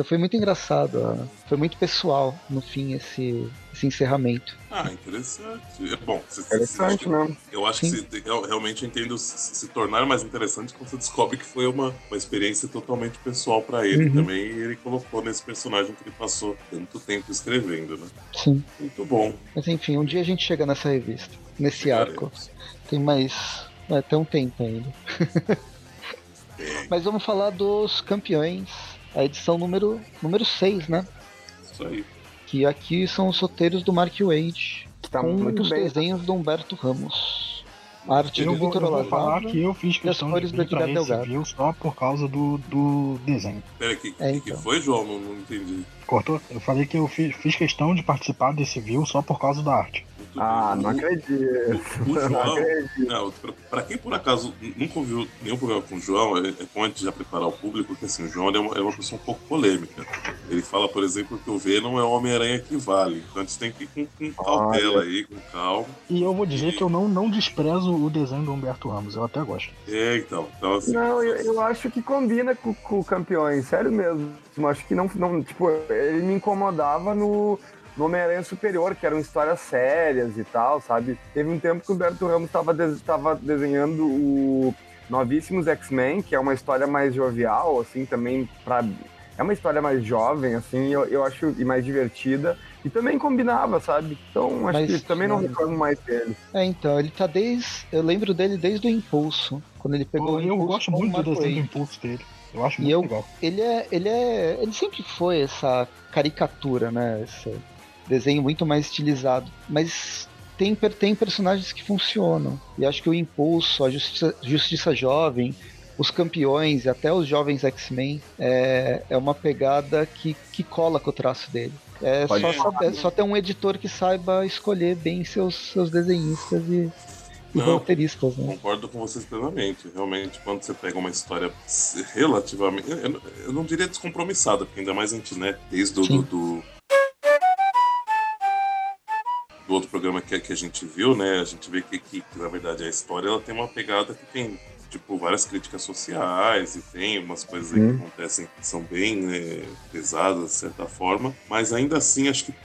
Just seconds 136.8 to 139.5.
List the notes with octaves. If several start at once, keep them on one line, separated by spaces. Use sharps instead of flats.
C#5
D5
F#5
G5
B5
A5
G5
A5
B5